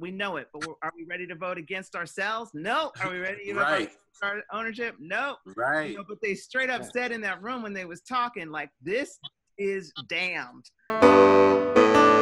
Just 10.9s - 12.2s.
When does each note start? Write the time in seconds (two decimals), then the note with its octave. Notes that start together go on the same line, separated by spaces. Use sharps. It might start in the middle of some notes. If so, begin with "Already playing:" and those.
Already playing: A3
11.02 G2 B3
11.76 A2 B3
11.94 D4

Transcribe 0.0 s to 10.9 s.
We know it, but are we ready to vote against ourselves? No. Are we ready to right. vote ownership? No. Right. You know, but they straight up said in that room when they was talking, like, this is damned.